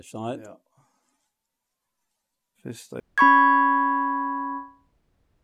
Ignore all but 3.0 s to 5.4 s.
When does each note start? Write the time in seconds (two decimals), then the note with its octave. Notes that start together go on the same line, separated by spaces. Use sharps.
3.18 C#4 B5 C#6 G#6